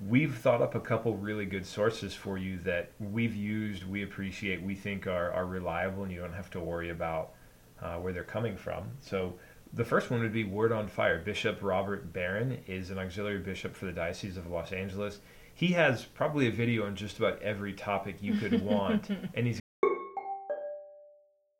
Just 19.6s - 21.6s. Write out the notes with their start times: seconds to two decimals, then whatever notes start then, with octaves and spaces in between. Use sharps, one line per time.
19.83 G4
20.17 G5
20.50 D5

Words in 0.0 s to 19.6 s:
We've thought up a couple really good sources for you that we've used, we appreciate, we think are, are reliable, and you don't have to worry about uh, where they're coming from. So the first one would be Word on Fire. Bishop Robert Barron is an auxiliary bishop for the Diocese of Los Angeles. He has probably a video on just about every topic you could want, and he's